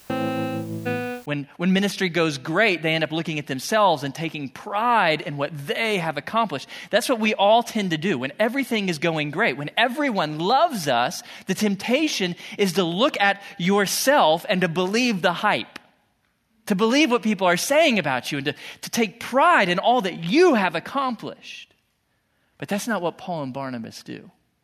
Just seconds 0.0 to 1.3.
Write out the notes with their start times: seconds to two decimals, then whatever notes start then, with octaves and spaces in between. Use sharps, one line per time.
0.10 A2 E3 C4
0.85 B3